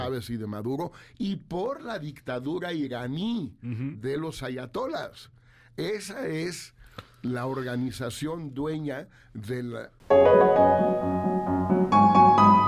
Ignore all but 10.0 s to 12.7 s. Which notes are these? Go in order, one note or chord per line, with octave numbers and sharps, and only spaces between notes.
F#2 G#4 C#5
B4 D#5
F#3
C#5 F#5
F#2 D#5 G#5
F#3
F#2
F#3
F#2
F#3
G#2 G#5 C#6
F#3 G#5 C#6
G#2 B5 D#6